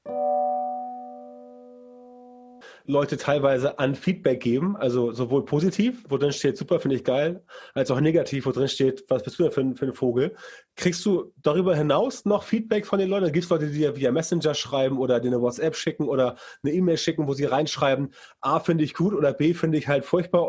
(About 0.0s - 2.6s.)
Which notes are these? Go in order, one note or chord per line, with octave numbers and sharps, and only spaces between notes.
B3 D5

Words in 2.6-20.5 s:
Leute teilweise an Feedback geben. Also sowohl positiv, wo drin steht, super, finde ich geil, als auch negativ, wo drin steht, was bist du denn für ein, für ein Vogel. Kriegst du darüber hinaus noch Feedback von den Leuten? Gibt es Leute, die dir via Messenger schreiben oder dir eine WhatsApp schicken oder eine E-Mail schicken, wo sie reinschreiben, A finde ich gut oder B finde ich halt furchtbar